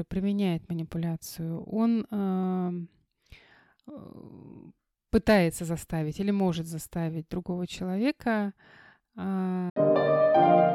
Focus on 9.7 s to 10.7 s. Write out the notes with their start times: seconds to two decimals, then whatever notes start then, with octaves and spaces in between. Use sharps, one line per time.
9.76 D3 G3 A#3 D#5
9.96 D5
10.06 D#5
10.20 D#5
10.34 D3 F3 A#3 G5
10.42 F5
10.49 D#5
10.58 F5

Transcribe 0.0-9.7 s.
применяет манипуляцию, он э, э, пытается заставить или может заставить другого человека